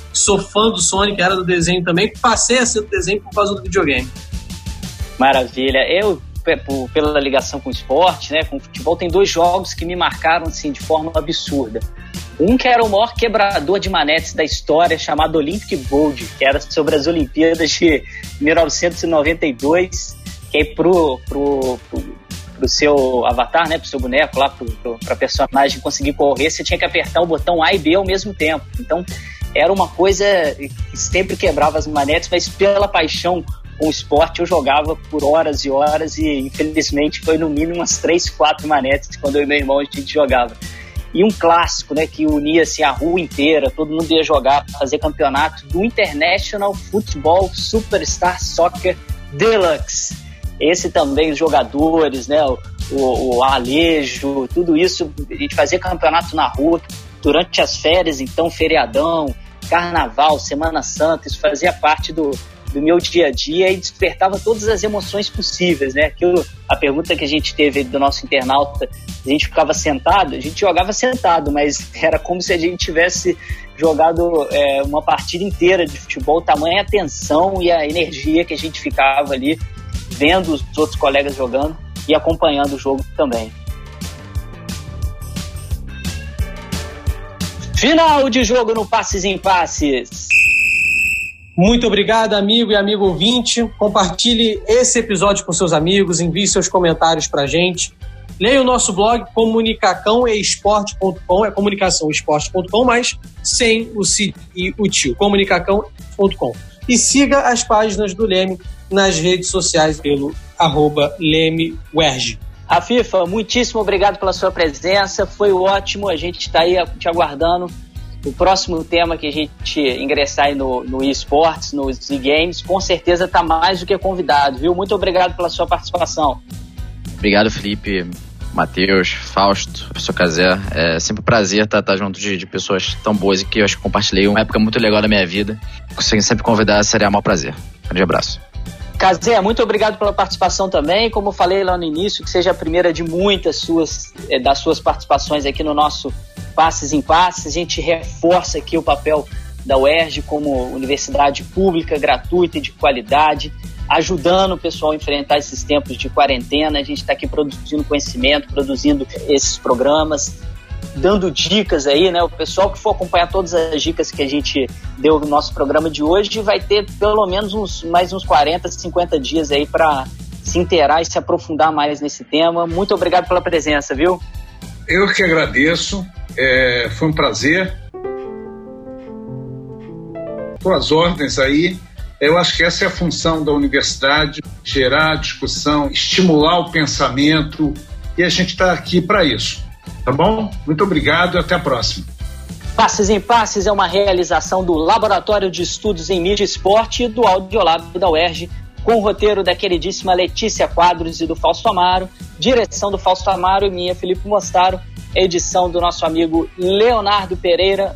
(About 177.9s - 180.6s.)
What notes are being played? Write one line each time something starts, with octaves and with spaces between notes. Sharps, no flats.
F#4
C4 G4
A3
A3 G4
C4
C4
A3
C3
C3
A3
E3
E3
E5
A3 D5
C5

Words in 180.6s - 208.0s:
às ordens aí. Eu acho que essa é a função da universidade: gerar discussão, estimular o pensamento, e a gente está aqui para isso. Tá bom? Muito obrigado e até a próxima. Passes em Passes é uma realização do Laboratório de Estudos em Mídia e Esporte do Audiolab da UERJ, com o roteiro da queridíssima Letícia Quadros e do Fausto Amaro, direção do Fausto Amaro e minha, Felipe Mostaro, edição do nosso amigo Leonardo Pereira.